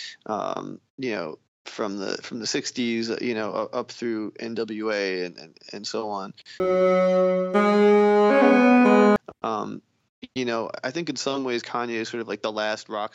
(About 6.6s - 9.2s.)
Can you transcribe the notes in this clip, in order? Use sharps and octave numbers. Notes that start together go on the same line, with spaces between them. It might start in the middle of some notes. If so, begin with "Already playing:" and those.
Already playing: F#3
G#3
C#4
B3
G#3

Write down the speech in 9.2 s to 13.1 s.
Um, you know I think in some ways Kanye is sort of like the last rock